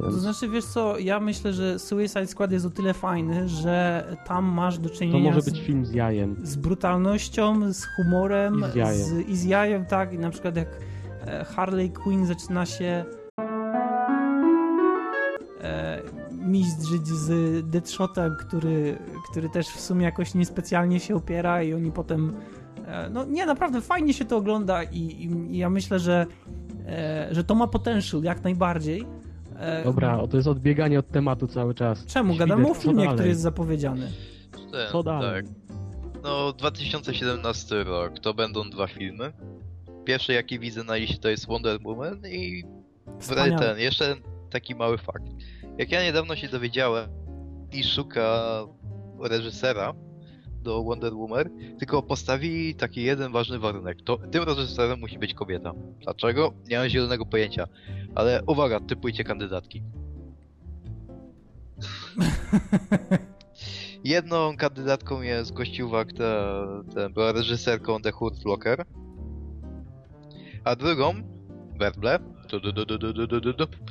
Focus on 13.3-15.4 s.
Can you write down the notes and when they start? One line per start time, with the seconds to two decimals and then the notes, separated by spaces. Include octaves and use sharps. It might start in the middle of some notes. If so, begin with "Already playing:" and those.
13.38 A3
13.74 B3
14.08 C#4
14.42 E4
14.78 F#4
14.95 A4
15.13 C#5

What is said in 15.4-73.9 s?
e, mistrzyć z Deadshotem, który, który też w sumie jakoś niespecjalnie się opiera i oni potem e, no nie, naprawdę fajnie się to ogląda i, i, i ja myślę, że, e, że to ma potential jak najbardziej. E, Dobra, o, to jest odbieganie od tematu cały czas. Czemu? Świder, Gadamy o filmie, który jest zapowiedziany. Ten, Co dalej? Tak. No, 2017 rok, to będą dwa filmy. Pierwszy jaki widzę na liście to jest Wonder Woman i Wspaniale. ten, jeszcze taki mały fakt. Jak ja niedawno się dowiedziałem i szuka reżysera do Wonder Woman, tylko postawili taki jeden ważny warunek. To tym reżyserem musi być kobieta. Dlaczego? Nie mam zielonego pojęcia. Ale uwaga, typujcie kandydatki. Jedną kandydatką jest gościuwa, która była reżyserką The Hurt Locker. A drugą, Werble, Du, du, du, du, du, du, du, du.